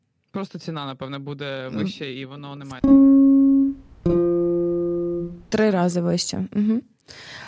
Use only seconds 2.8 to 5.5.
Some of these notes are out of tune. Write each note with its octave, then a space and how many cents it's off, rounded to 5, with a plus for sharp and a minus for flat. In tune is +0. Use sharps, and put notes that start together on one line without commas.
C#4 -25
F3 -15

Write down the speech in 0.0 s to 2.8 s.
Просто ціна, напевне, буде вища, і воно не має.